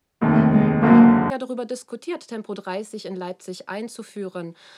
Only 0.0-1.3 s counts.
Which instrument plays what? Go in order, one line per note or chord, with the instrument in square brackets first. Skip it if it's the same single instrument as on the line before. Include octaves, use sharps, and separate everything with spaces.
[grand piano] F1 D#2 D#3 [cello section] A3
[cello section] G#3
[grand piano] F#1 F#2 D3 F#3 [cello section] A#3